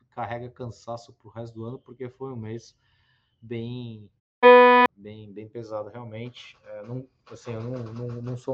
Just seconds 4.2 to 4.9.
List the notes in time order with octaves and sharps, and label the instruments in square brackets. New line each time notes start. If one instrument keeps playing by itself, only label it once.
[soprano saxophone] B3 [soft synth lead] B4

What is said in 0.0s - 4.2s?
carrega cansaço para o resto do ano, porque foi um mês bem,